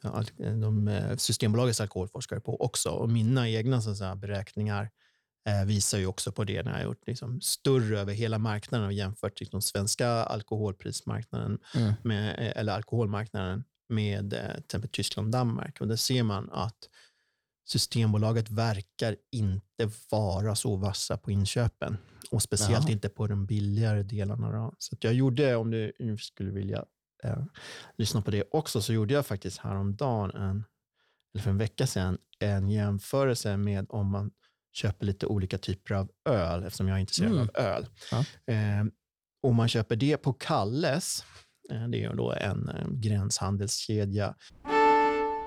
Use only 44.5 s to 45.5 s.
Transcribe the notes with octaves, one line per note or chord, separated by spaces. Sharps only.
D4 A4